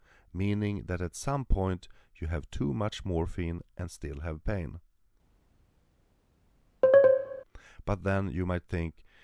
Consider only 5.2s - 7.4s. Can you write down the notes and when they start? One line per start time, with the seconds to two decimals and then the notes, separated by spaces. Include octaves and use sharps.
6.83 C5
6.94 C#5
7.04 C5